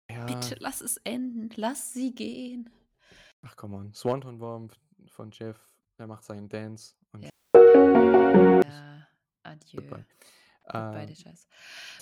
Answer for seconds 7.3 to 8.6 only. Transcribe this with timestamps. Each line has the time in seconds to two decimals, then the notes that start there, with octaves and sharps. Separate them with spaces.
7.55 F#4 A#4
7.74 C#4
7.95 A#3
8.14 F#4
8.34 F#3